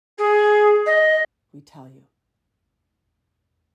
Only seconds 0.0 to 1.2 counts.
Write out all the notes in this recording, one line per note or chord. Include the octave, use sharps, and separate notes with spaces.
G#4
D#5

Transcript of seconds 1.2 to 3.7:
We tell you.